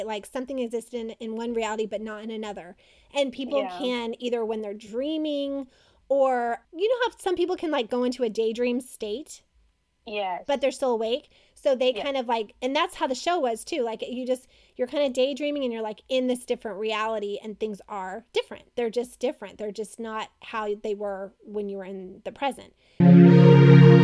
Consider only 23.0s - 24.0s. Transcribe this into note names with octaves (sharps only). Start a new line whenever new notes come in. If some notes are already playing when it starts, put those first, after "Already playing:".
Already playing: C#3 F3
A#4
A#4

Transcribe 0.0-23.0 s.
Like something existed in, in one reality but not in another. And people Yeah. can either when they're dreaming or you know how some people can like go into a daydream state yes. but they're still awake. So they Yeah. kind of like, and that's how the show was too. Like you just, you're kind of daydreaming and you're like in this different reality and things are different. They're just different. They're just not how they were when you were in the present.